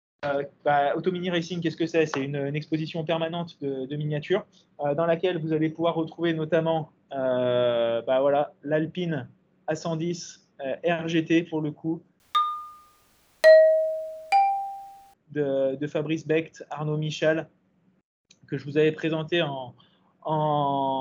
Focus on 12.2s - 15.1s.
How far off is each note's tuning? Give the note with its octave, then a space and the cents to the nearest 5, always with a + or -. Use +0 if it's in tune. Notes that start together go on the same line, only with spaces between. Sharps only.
D#6 -45
D#5 +30
G5 +10